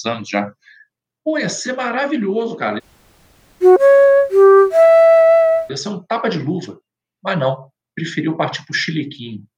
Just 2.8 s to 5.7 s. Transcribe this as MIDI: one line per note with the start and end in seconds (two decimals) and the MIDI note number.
3.62 3.76 66
3.79 4.19 73
4.31 4.61 67
4.72 5.56 76